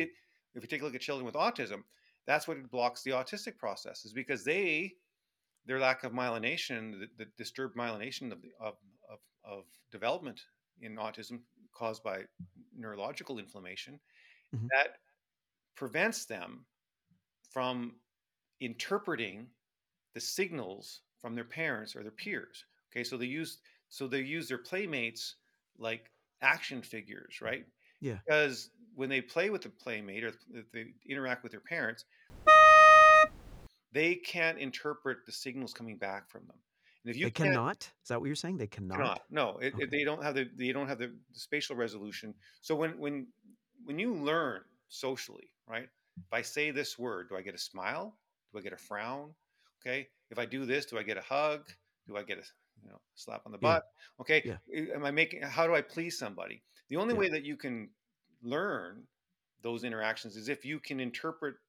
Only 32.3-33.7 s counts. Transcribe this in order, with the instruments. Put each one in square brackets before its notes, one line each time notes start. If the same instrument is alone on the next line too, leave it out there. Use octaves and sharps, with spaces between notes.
[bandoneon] D#5 D#6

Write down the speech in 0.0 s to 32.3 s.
it if we take a look at children with autism that's what blocks the autistic process is because they their lack of myelination the, the disturbed myelination of, the, of, of, of development in autism caused by neurological inflammation Mhm. that prevents them from interpreting the signals from their parents or their peers okay so they use so they use their playmates like action figures right Yeah. because when they play with the playmate or they interact with their parents